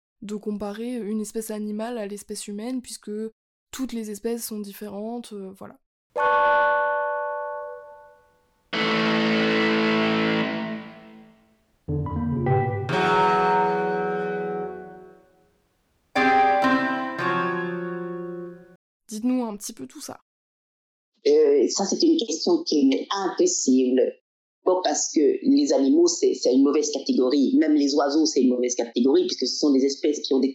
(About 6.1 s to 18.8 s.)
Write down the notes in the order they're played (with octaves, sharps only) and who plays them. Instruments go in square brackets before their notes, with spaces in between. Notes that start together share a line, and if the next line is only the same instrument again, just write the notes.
[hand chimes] B4 D5 A5 C#6 F#6
[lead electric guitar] E3 A3
[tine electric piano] E2 D3
F2 B5
A#3
C#3 F4
G#2 B2 G4 B4 G5 B6
[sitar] E2 F#3
[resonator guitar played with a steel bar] C4 G4 G#4 D5 G5
C4 E4
F3 F#3 C#5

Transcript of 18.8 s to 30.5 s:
Dites-nous un petit peu tout ça. Euh, ça, c'est une question qui est impossible. Bon, parce que les animaux, c'est une mauvaise catégorie. Même les oiseaux, c'est une mauvaise catégorie, puisque ce sont des espèces qui ont des